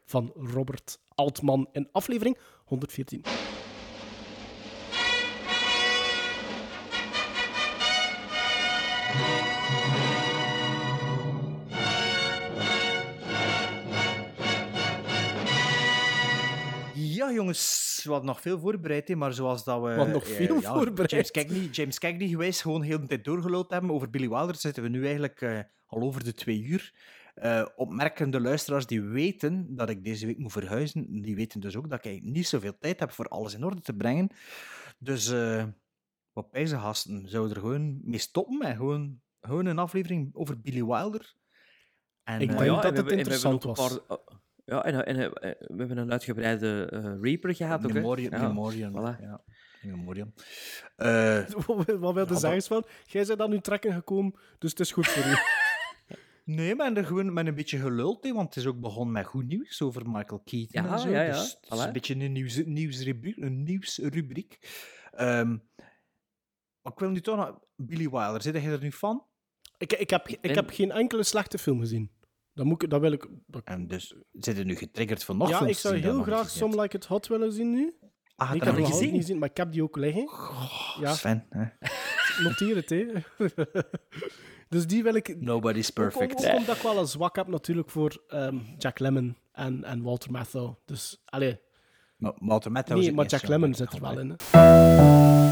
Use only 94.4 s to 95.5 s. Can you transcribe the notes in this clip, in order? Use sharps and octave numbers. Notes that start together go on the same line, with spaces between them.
E2 E5
D3